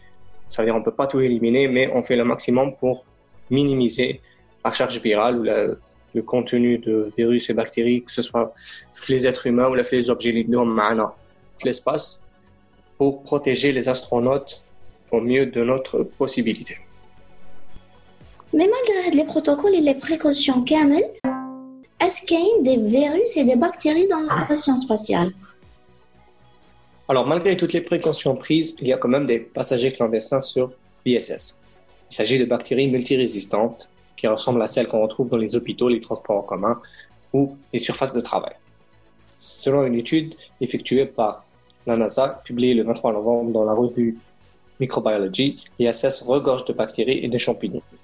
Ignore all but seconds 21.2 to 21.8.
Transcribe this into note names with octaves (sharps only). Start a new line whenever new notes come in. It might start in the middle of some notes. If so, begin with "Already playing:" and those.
C4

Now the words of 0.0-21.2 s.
Ça veut dire qu'on ne peut pas tout éliminer, mais on fait le maximum pour minimiser la charge virale ou le contenu de virus et bactéries, que ce soit les êtres humains ou les objets dans l'espace, pour protéger les astronautes au mieux de notre possibilité. Mais malgré les protocoles et les précautions, Kamel,